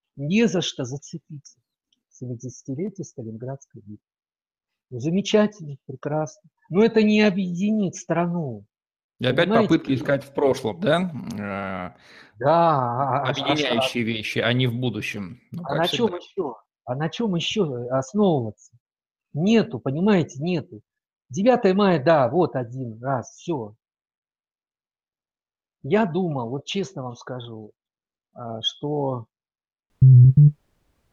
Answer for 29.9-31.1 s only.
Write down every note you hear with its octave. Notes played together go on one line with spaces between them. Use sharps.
C3
B2
C3
D3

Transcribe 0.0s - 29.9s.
не за что зацепиться. 70-летие Сталинградской битвы. Замечательно, прекрасно. Но это не объединит страну. И опять попытки искать в прошлом, да? Э, да. А, а, объединяющие а, вещи, а не в будущем. Ну, а на всегда. чем еще? А на чем еще основываться? Нету, понимаете, нету. 9 мая, да, вот один раз, все. Я думал, вот честно вам скажу, а, что